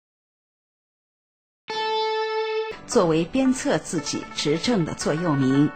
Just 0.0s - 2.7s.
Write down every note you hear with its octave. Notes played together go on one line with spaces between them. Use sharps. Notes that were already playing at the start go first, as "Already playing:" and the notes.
A4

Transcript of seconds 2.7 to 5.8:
作为鞭策自己执政的座右铭。